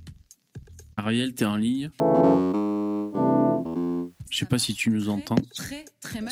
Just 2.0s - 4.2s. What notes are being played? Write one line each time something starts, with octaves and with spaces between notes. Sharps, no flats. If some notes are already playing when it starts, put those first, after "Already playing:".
Already playing: D2 C#3 E3 A3
F2
F#2
G#2
G2 C3 E3 A3 D4
F2
E2
F2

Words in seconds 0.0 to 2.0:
Ariel, t'es en ligne.